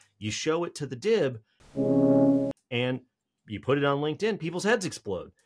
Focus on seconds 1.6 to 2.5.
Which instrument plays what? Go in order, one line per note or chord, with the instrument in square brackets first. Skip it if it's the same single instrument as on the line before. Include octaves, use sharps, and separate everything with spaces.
[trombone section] C3 E3 G#3 C#4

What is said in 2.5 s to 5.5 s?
and you put it on LinkedIn, people's heads explode.